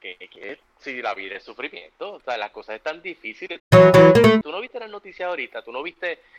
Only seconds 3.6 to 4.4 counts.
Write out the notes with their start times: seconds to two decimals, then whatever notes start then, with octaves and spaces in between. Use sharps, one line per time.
3.72 E3 F#3
3.94 E3 F#3
4.15 A#3
4.24 A3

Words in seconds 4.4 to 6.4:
Tú no viste las noticias ahorita, tú no viste